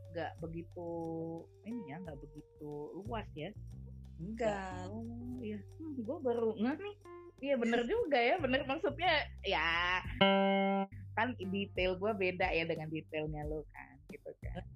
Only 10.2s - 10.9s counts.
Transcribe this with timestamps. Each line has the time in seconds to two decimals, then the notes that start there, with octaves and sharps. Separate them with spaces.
10.21 G3